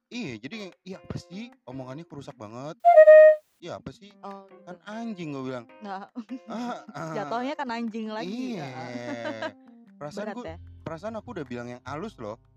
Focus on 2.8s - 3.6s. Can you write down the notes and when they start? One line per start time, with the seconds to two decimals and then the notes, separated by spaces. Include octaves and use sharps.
2.85 F5
2.95 D#5
3.06 D#5